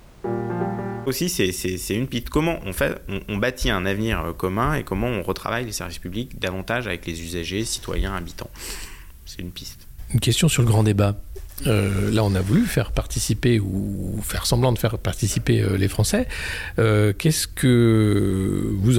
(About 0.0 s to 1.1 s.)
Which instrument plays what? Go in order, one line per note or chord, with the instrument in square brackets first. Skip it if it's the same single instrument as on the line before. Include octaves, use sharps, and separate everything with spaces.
[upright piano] A#2 [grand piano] G3
[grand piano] F3
[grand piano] G3 [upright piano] G4
[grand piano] G3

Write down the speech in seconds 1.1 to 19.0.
aussi, c'est une piste. Comment on, fait, on, bâtit un avenir commun et comment on retravaille les services publics davantage avec les usagers, citoyens, habitants? C'est une piste. Une question sur le grand débat. Euh, là, on a voulu faire participer ou faire semblant de faire participer euh, les Français. Euh, qu'est-ce que vous